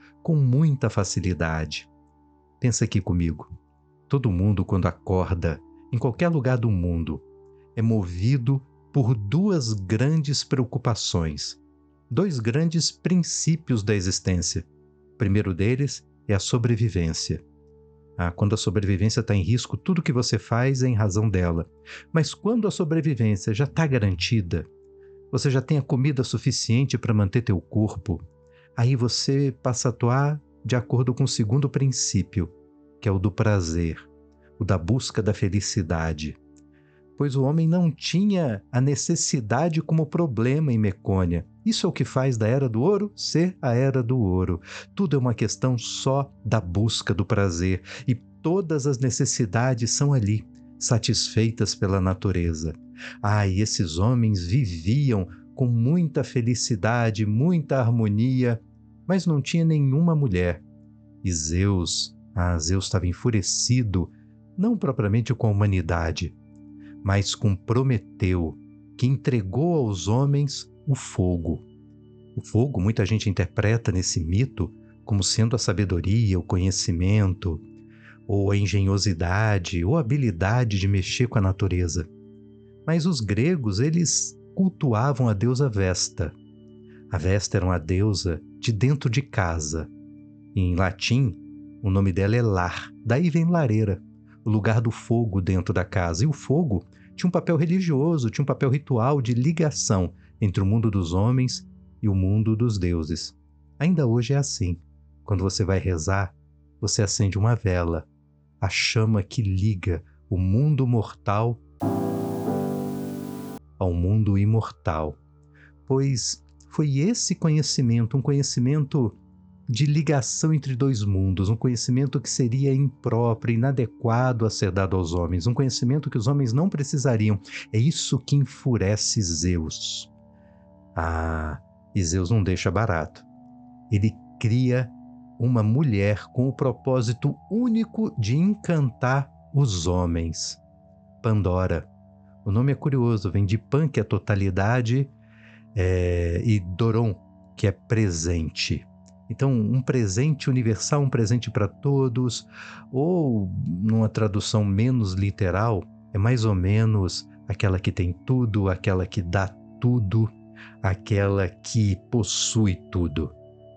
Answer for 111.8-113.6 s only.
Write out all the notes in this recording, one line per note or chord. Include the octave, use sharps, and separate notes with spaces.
A1 G2 E3 G3 B3
G2 D3 B3 G4